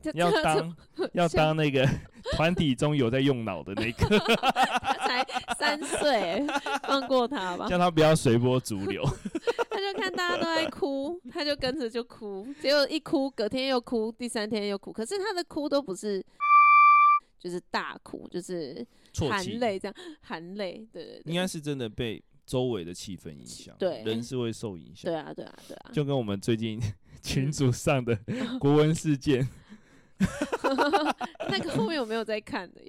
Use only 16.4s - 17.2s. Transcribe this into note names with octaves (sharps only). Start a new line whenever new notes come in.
D6